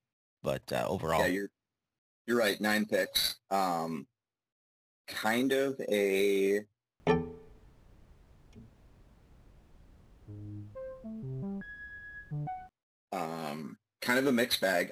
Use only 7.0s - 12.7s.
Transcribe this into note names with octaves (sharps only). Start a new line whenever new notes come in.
E2 A4 D5 G5
G#2
C5
A3
C3
G3
G#6
D3
F#5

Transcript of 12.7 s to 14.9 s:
um, kind of a mixed bag.